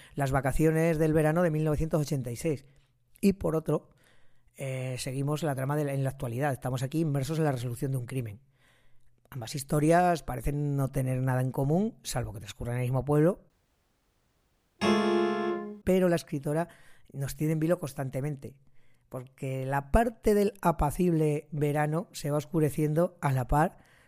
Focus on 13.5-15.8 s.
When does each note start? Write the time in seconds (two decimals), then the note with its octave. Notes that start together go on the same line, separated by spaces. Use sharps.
14.82 C#2 G#3 A3 F4 G#4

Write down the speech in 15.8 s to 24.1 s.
pero la escritora nos tiene en vilo constantemente, porque la parte del apacible verano se va oscureciendo a la par